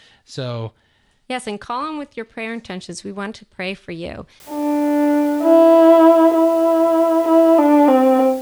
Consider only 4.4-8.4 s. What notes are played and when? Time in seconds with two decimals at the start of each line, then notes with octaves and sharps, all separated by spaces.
4.52 D4
5.44 E4
6.35 E4
7.28 E4
7.58 D4
7.88 C4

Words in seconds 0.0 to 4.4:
So Yes, and call in with your prayer intentions. We want to pray for you.